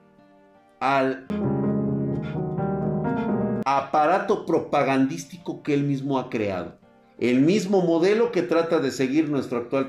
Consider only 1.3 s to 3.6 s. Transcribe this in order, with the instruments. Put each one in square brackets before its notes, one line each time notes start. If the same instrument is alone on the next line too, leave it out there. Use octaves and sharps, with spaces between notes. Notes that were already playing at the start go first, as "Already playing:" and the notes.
Already playing: [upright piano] F2 G#3
C#3 F3 G3
F2 G#3
C#3 F3
D#2
D#3 F#3
D#2 G3
D#3 F#3 G#3
C2 A#3
A3
B2 G3 G#3
G#3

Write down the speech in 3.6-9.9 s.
aparato propagandístico que él mismo ha creado. El mismo modelo que trata de seguir nuestro actual